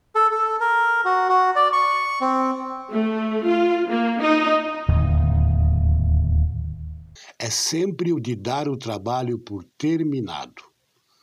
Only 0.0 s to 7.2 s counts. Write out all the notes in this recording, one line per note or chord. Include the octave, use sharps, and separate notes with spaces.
A4
A4
A#4
F#4
F#4
D5
C#6
C4
A3
F4
A#3
D#4
D1 D#2 G#2 C3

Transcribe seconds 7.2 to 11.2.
é sempre o de dar o trabalho por terminado,